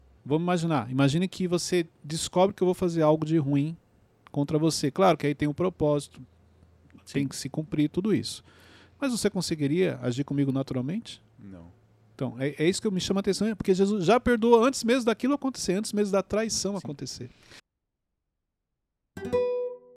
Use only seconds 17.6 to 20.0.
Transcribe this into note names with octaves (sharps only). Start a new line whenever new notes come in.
G4
B3
B4